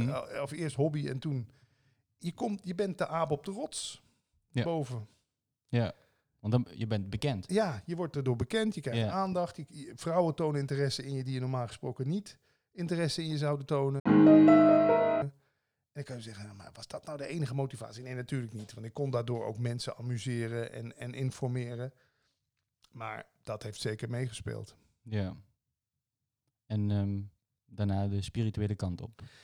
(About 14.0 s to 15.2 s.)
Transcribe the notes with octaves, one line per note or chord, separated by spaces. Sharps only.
G#2 D#3 G#3
D#5
E5
D#5
A#4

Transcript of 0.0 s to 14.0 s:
Mhm. Eh, of eerst hobby en toen... Je, komt, je bent de aap op de rots. Ja. Boven. Ja, want dan, je bent bekend. Ja, je wordt erdoor bekend, je krijgt Ja. aandacht. Je, vrouwen tonen interesse in je die je normaal gesproken niet interesse in je zouden tonen.